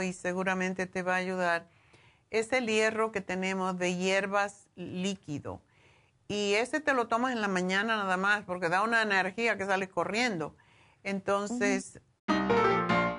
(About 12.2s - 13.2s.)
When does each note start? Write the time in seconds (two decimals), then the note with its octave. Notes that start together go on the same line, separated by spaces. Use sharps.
12.28 C2 D#4
12.49 A#2 A#4
12.57 A4
12.64 G4
12.69 F3 A4
12.89 A#1 F4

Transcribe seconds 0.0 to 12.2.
y seguramente te va a ayudar, es el hierro que tenemos de hierbas líquido. Y ese te lo tomas en la mañana nada más, porque da una energía que sale corriendo. Entonces,